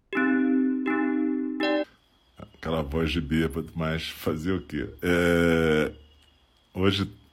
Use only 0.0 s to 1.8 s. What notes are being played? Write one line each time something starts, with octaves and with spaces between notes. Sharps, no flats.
C4 D#4 G4
C4 D#4 G4
D#4 G4 D5 G5